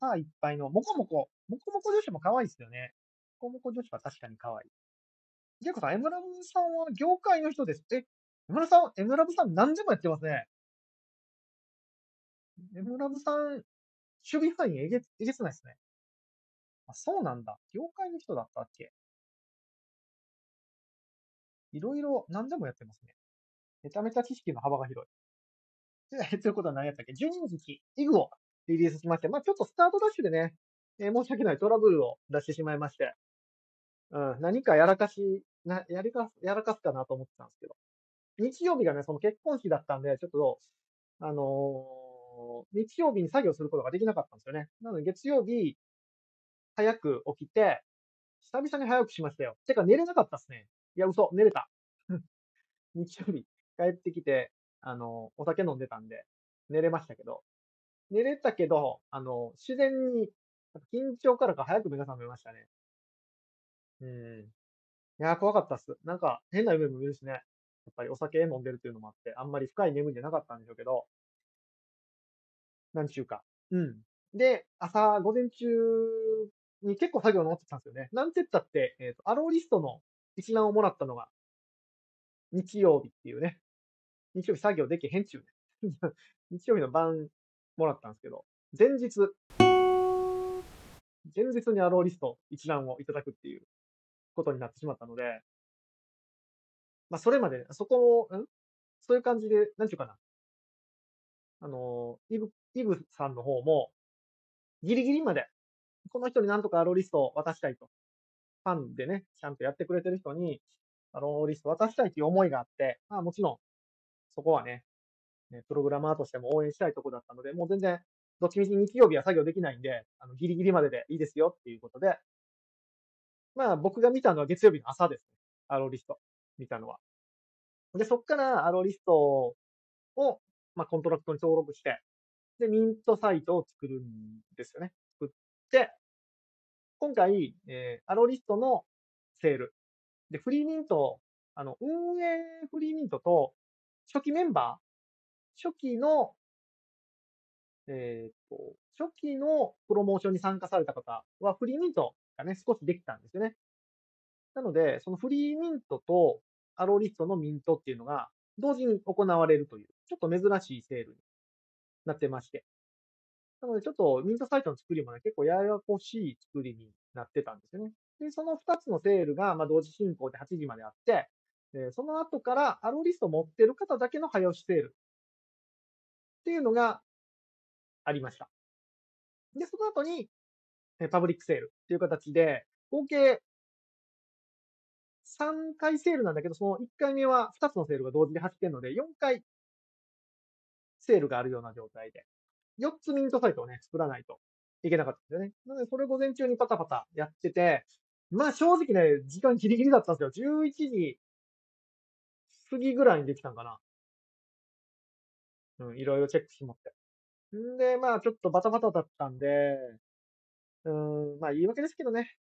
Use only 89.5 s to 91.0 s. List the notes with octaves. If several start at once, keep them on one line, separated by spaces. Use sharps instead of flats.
F#4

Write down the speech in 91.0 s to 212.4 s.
前日にアローリスト一覧をいただくっていうことになってしまったので、まあ、それまで、そこを、ん？そういう感じで、なんちゅうかな。あの、イブ、イブさんの方も、ギリギリまで、この人になんとかアローリストを渡したいと。ファンでね、ちゃんとやってくれてる人に、アローリスト渡したいという思いがあって、まあもちろん、そこはね、ねプログラマーとしても応援したいとこだったので、もう全然、どっちみち日曜日は作業できないんで、あの、ギリギリまででいいですよっていうことで、まあ僕が見たのは月曜日の朝ですね。allowlist。見たのは。で、そっから allowlist を、まあ contract に登録して、で、 mint site を作るんですよね。作って、今回、えー、 allowlist の セール。で、フリーミント、あの、運営フリーミントと、初期メンバー、初期の、えーっと、初期のプロモーションに参加された方は、フリーミントがね、少しできたんですよね。なので、そのフリーミントとアローリストのミントっていうのが、同時に行われるという、ちょっと珍しいセールになってまして。なので、ちょっとミントサイトの作りもね、結構ややこしい作りになってたんですよね。で、その2つのセールが、まあ、同時進行で8時まであって、えその後からアローリスト持ってる方だけの早押しセールっていうのがありました。で、その後に、えパブリックセールっていう形で、合計 3回セールなんだけど、その1回目は2つのセールが同時で走ってるので、4回 セールがあるような状態で、4つミントサイトをね、作らないと いけなかったんですよね。なので、それ午前中にパタパタやってて、まあ正直ね、時間ギリギリだったんですよ。11時 過ぎぐらいにできたんかな。うん、いろいろチェックしてもって。んで、まあ、ちょっとバタバタだったんで、うーん、まあ、言い訳ですけどね。